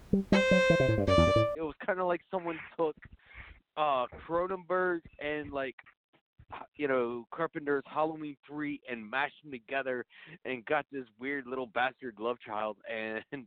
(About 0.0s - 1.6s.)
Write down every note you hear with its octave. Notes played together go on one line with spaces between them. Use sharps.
G3
G3 C5
F#3
E3
C3
A2
G2
F#2 D5
E2
F#2
A2